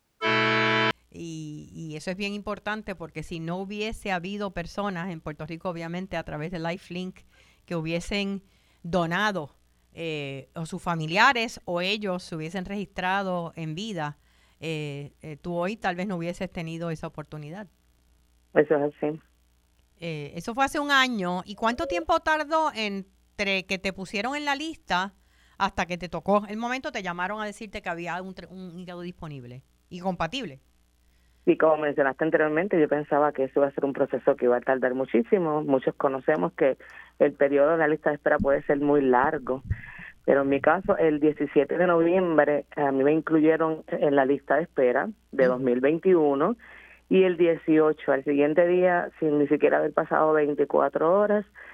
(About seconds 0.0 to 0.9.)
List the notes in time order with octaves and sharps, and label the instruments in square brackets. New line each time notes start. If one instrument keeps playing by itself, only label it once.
[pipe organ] B2 A3 E4 A4